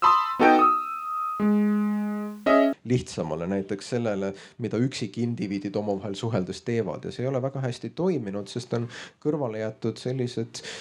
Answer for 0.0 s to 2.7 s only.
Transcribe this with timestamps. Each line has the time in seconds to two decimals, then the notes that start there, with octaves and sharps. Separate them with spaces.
0.02 A5 B5 C6 D#6 E6
0.39 B3 D#4 F#4 A4 D#5 G5
0.59 D#6 E6
1.40 G#3
2.46 C#4 G#4 D#5 E5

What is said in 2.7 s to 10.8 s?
lihtsamale, näiteks sellele, mida üksikindiviidid omavahel suheldes teevad. Ja see ei ole väga hästi toiminud, sest on kõrvale jäetud sellised